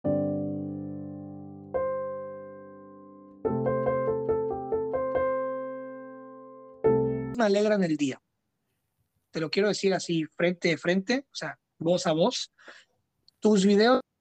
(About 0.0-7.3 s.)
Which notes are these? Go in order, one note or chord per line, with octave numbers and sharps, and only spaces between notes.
G2 D3 C4 D5
C5
C3 A3 C4 A4
C5
C5
A4
A4
G4
A4
C5
C5
C2 C3 A3 C4 A4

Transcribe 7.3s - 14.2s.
me alegran el día. Te lo quiero decir así, frente a frente, o sea, voz a voz. Tus videos